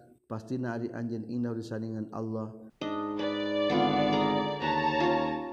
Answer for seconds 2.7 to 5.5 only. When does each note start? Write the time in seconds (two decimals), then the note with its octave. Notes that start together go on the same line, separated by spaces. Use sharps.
2.81 G#2 D4 D#5
3.19 B4 D5
3.70 G#1 D3 B3 F4
4.13 G#4 A#4 A#5
4.62 D#2 B4 C#5 A5 A#5
5.00 C#4 F4